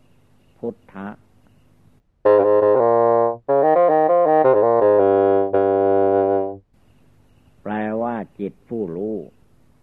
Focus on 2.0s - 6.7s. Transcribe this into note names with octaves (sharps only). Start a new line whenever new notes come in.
G#2
G2
G#2
G#2
C3
A#2
C#3
D#3
F3
D#3
F3
D#3
C3
G#2
A#2
G#2
G2
G2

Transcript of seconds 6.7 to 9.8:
แปลว่าจิตผู้รู้